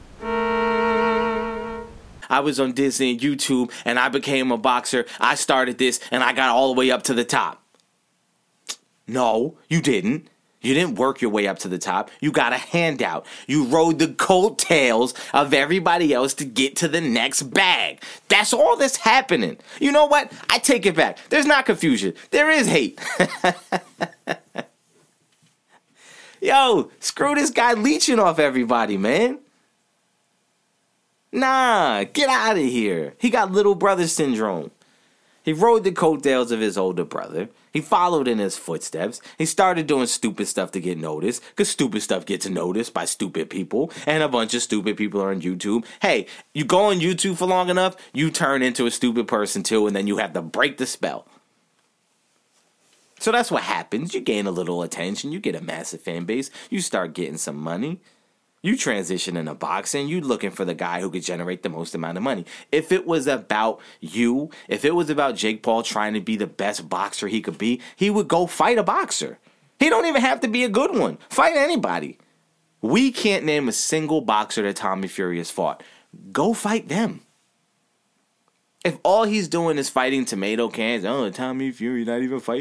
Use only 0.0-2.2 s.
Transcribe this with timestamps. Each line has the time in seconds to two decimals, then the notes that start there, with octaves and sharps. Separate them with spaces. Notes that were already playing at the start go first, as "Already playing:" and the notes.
0.22 A3 A#4